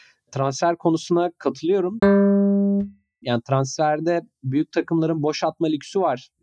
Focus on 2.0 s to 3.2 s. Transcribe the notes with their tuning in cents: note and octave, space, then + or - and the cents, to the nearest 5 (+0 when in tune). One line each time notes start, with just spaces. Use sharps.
G3 +30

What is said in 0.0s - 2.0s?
Transfer konusuna katılıyorum.